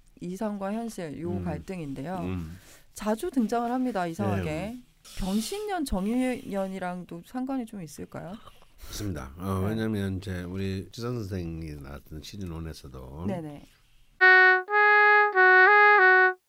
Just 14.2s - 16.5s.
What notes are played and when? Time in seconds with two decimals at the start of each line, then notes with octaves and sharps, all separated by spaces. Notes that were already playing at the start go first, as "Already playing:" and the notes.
Already playing: F#4
14.71 G#4
15.35 F#4
15.67 G#4
15.99 F#4